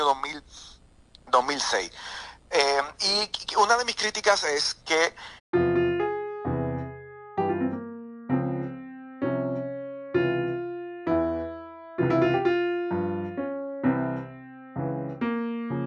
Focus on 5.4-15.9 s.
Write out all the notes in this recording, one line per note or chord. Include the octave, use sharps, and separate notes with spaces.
E2 C3 F3 F4
F4
G#4
E2 C3 E3
G2 E3 G4
F4
C4
A#3
C#2 C#3 F3 C4
C2 C3 F3 C#4
C#2 C3 E3 F4
E2 E3 E4
C#2 C3 E3 F4
E4
F4
G4
F4
G2 F3
C#4
C2 C3 E3 C4
C#2 C#3 E3
A#3
C#3 F3